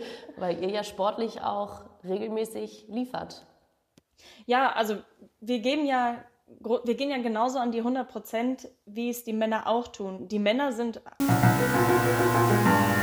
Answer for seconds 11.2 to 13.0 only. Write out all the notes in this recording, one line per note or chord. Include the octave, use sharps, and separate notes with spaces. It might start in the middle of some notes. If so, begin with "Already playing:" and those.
Already playing: C#4
C2
C2
B3
A#2
A#2
B3
A#2
A#2
G#3
G2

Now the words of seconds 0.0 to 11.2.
weil ihr ja sportlich auch regelmäßig liefert. Ja, also wir geben ja, wir gehen ja genauso an die 100 Prozent, wie es die Männer auch tun. Die Männer sind